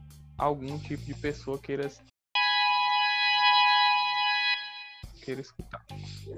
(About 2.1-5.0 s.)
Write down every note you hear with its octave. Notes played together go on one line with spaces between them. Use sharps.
G#5 B5